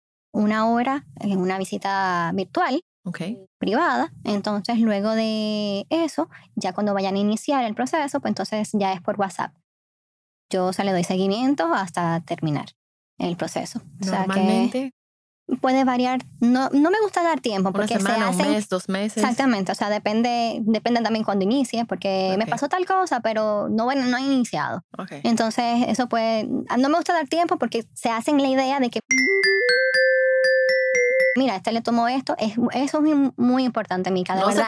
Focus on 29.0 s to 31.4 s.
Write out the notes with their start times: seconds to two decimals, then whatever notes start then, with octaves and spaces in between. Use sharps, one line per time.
29.11 C4 C7
29.18 B6
29.27 G4
29.44 G4 A6
29.61 B4
29.69 G6
29.77 C5
29.94 C5 A6
30.44 A6
30.69 B6
30.95 B4 C7
31.11 C5
31.20 B6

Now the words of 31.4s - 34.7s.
mira, este le tomó esto, es, eso es muy, importante, Mica, de No se verdad,